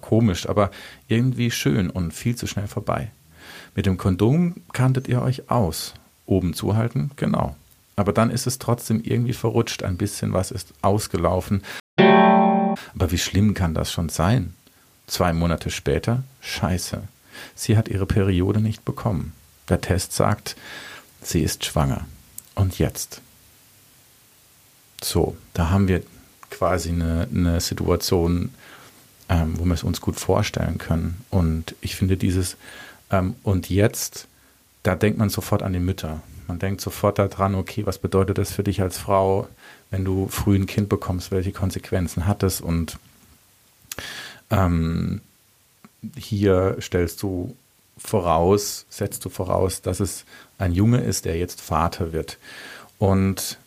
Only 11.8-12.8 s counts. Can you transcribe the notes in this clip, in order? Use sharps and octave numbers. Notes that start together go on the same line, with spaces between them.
F#3 G3 A3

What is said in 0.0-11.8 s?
komisch, aber irgendwie schön und viel zu schnell vorbei. Mit dem Kondom kanntet ihr euch aus. Oben zuhalten? Genau. Aber dann ist es trotzdem irgendwie verrutscht. Ein bisschen was ist ausgelaufen.